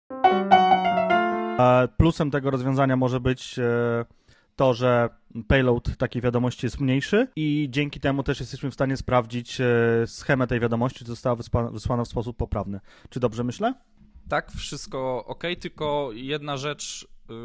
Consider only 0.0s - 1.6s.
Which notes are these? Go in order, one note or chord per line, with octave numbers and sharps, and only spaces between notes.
C4
F#4 F#5
G3
F#3 F#4 F#5
F#3 F#5
F5
F#3
E5
A3 F4 F5
A3